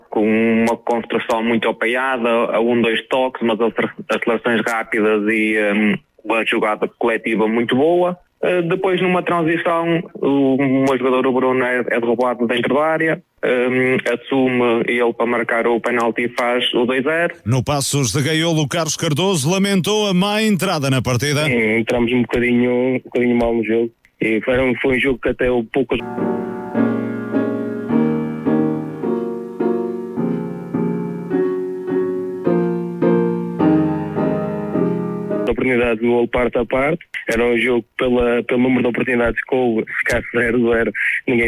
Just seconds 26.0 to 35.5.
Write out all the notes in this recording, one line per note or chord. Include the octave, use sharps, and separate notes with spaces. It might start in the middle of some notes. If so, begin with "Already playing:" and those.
Already playing: C2 A#2 F#3
C2 A#2 F#3
A#2 G#3 C#4
A#2 G#3 C#4
D#2 D#3 A#3 C#4
D#2 D#3 A#3 C#4
F#3 A#3 F4
F#3 A#3 F4
D#2 C#3 F3 C4
D#2 C#3 F3 C4
F#3 C#4 F#4
F#3 C#4 F#4
F3 A#3 F4 C5
F3 A#3 F4 C5
F2 D#3 G#3 C4 D#4
F2 D#3 G#3 C4 D#4
C3 F3 G#3 D#4
G#3 D#4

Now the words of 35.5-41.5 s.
oportunidades de gol parte a parte. Era um jogo pela, pelo número de oportunidades que houve, se ficasse 0-0, ninguém